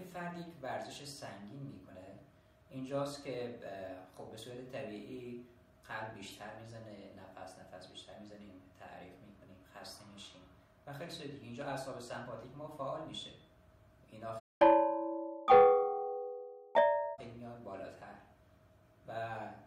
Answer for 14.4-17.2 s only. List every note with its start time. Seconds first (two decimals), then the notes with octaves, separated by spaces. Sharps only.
14.61 E4 C#5 D5 A5 B5 C6
15.48 G#4 B4 F#5 G5 C#6 D#6
16.75 D5 E5 A#5